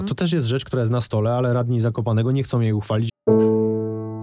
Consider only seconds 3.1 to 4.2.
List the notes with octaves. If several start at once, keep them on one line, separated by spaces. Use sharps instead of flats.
A2 A3